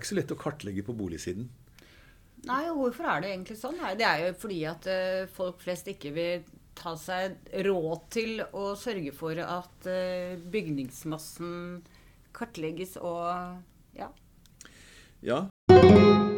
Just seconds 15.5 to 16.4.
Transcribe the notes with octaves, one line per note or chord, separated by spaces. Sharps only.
F#4
C5
F#4
G#3
G#4